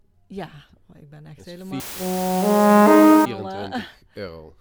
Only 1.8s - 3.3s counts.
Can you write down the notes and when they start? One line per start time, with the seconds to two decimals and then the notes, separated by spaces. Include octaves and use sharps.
1.98 F#3
2.43 G#3
2.87 D#4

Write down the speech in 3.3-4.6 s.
24 uh, euro.